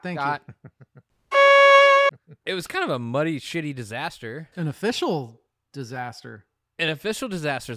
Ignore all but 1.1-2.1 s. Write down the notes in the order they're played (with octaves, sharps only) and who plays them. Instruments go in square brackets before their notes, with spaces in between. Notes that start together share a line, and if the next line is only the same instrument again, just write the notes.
[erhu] C#5